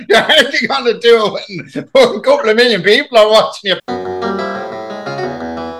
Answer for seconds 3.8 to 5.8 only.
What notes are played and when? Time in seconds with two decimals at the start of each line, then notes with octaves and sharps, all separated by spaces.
3.88 F#2 B3
4.05 F#2
4.22 G3 A#3
4.39 F3 E4
4.55 A2
4.72 A2
4.90 G#3
5.06 C#3 F4
5.18 F#4
5.24 E2
5.41 E2
5.57 E3